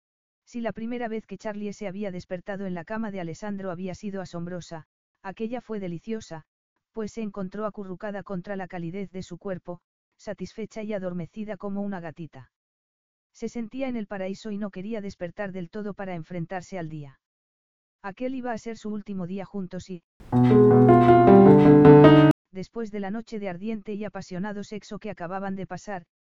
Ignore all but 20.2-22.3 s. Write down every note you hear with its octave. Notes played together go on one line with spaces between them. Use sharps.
B2
G#3
B2
F4
F4
G3
D3
D3
D3
D#4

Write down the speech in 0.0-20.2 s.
Si la primera vez que Charlie se había despertado en la cama de Alessandro había sido asombrosa, aquella fue deliciosa, pues se encontró acurrucada contra la calidez de su cuerpo, satisfecha y adormecida como una gatita. Se sentía en el paraíso y no quería despertar del todo para enfrentarse al día. Aquel iba a ser su último día juntos y,